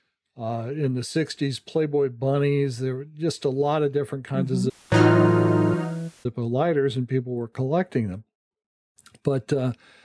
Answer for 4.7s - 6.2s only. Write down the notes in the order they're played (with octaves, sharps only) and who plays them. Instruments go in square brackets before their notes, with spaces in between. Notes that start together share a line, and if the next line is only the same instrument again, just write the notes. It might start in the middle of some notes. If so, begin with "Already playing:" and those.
[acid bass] A2 [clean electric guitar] E3 [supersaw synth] F#3 D#4 F6 [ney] F4